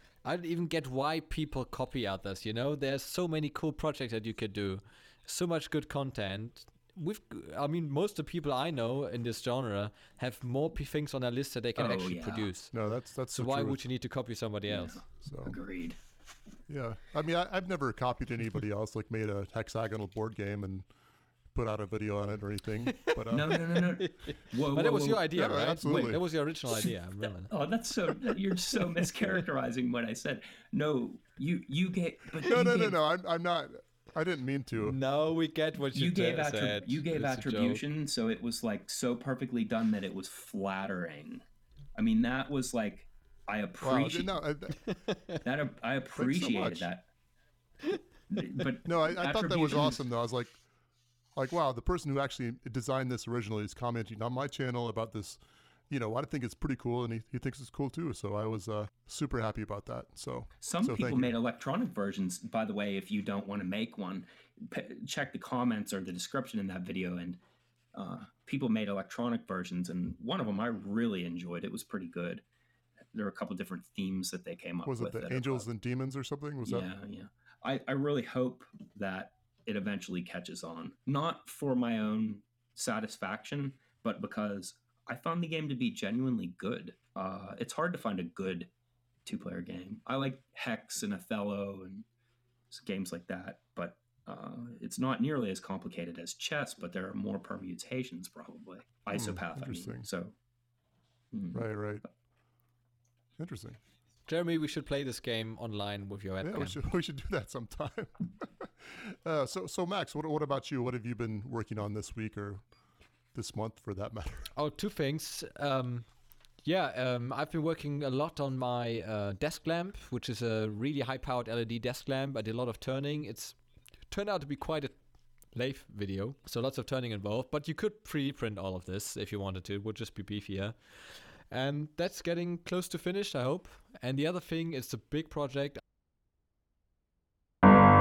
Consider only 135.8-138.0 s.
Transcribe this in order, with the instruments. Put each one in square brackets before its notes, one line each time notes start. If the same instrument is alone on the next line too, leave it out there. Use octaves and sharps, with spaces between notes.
[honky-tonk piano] G1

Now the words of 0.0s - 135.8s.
I don't even get why people copy others. You know, there's so many cool projects that you could do, so much good content. We've, I mean, most of the people I know in this genre have more p- things on their list that they can Oh, actually yeah. produce. No, that's that's So the why truth. would you need to copy somebody else? So Agreed. yeah, I mean, I, I've never copied anybody else. Like made a hexagonal board game and put out a video on it or anything. But uh, No, no, no, no. Whoa, But that was whoa. your idea, Yeah, right? absolutely. That was your original idea. I remember. Oh, that's so. You're so mischaracterizing what I said. No, you you gave. But no, you no, no, gave- no. I'm, I'm not. I didn't mean to. No, we get what you, you gave t- attri- said. you gave It's attribution, so it was like so perfectly done that it was flattering. I mean, that was like I Wow, appreciate no, I, that. I appreciated much. that. But no, I, I thought that was awesome. Though I was like, like wow, the person who actually designed this originally is commenting on my channel about this, you know, I think it's pretty cool, and he, he thinks it's cool too. So I was uh, super happy about that. So some so people made electronic versions. By the way, if you don't want to make one, p- check the comments or the description in that video, and uh, people made electronic versions, and one of them I really enjoyed. It was pretty good. There were a couple different themes that they came up was with. Was it the Angels and Demons or something? Was yeah, that? yeah. I, I really hope that it eventually catches on. Not for my own satisfaction, but because I found the game to be genuinely good. Uh, it's hard to find a good two player game. I like Hex and Othello and games like that, but uh, it's not nearly as complicated as chess, but there are more permutations probably. Hmm, Isopath, I mean. So, mm. right, right. Interesting. Jeremy, we should play this game online with your webcam. Yeah, we should, we should do that sometime. uh, so, so Max, what, what about you? What have you been working on this week or this month, for that matter? Oh, two things. Um, yeah, um, I've been working a lot on my uh, desk lamp, which is a really high-powered LED desk lamp. I did a lot of turning. It's turned out to be quite a lathe video, so lots of turning involved. But you could pre-print all of this if you wanted to. It would just be beefier. And that's getting close to finished, I hope. And the other thing is a big project.